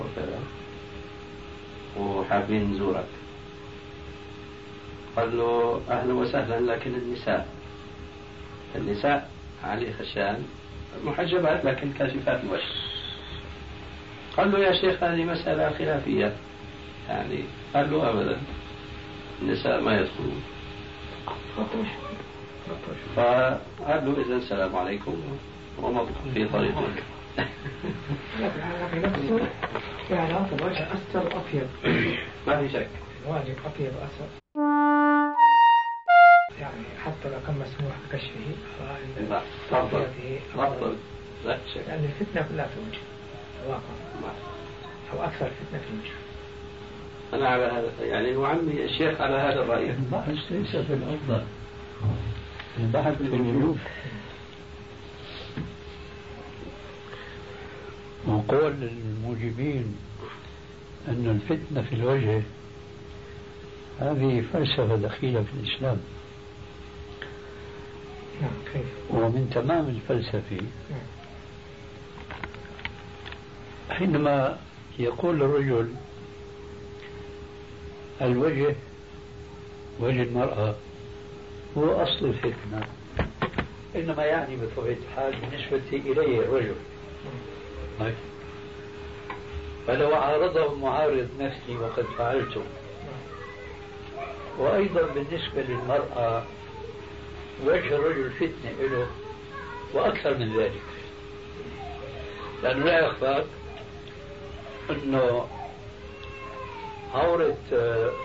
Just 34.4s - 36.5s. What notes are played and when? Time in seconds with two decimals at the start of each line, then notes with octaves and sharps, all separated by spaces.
34.58 D4
35.38 A#5
36.09 F5